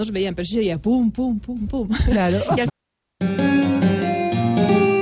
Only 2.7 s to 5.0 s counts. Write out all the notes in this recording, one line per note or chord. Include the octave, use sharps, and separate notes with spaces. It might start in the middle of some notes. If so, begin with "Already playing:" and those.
G3
C#4
G#2
G3
F4
A#2
G#3
G4